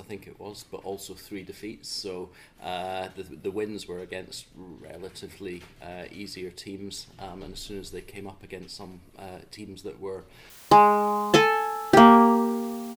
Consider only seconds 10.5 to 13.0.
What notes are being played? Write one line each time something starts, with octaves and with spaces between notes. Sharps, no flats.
G#3
A4 G#5 A5
A#3 G4